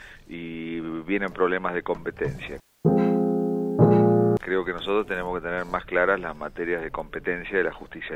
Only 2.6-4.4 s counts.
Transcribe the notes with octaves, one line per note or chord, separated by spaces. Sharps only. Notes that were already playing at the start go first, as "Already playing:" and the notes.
F3 G#3 C4
A#2 F3 G#3